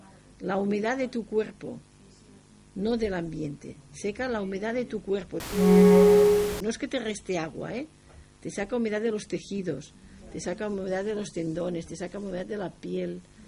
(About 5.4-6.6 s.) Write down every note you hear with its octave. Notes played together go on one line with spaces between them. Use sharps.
F#3 G#4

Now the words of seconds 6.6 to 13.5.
No es que te reste agua, ¿eh? Te saca humedad de los tejidos, te saca humedad de los tendones, te saca humedad de la piel,